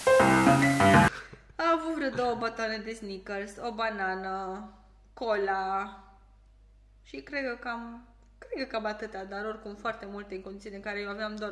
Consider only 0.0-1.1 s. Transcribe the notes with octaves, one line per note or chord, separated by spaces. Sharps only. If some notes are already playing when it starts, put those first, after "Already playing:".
C5
C2
C#3
B6
G2
D#2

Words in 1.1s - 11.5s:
A avut vreo două batoane de Snickers, o banană, cola și cred că cam Cred că cam atâtea, dar oricum foarte multe în condiții în care eu aveam doar